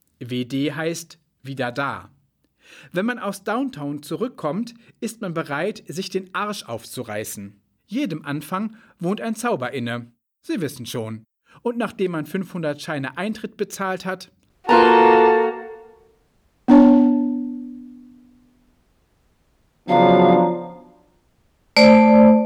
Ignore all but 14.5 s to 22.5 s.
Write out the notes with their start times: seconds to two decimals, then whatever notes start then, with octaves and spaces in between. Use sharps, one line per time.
14.69 A3 A#3 F4 F#4 B4 A5 A#5
16.68 B3 D4 C#5 A5
19.89 C#3 F3 F#3 B3 D4 F5 A#5
21.76 A3 C5 D5